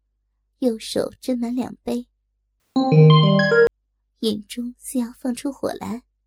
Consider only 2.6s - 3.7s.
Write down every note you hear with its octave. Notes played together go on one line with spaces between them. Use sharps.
C4
D#3
C6
G3
G#6
A#4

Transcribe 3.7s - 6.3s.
眼中似要放出火来，